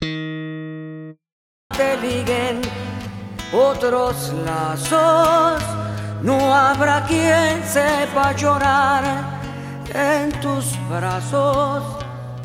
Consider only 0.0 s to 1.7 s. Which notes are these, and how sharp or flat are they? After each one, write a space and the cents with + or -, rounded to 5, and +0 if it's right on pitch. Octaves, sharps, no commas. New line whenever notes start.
D#3 +15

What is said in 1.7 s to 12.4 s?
te liguen otros lazos, no habrá quien sepa llorar en tus brazos.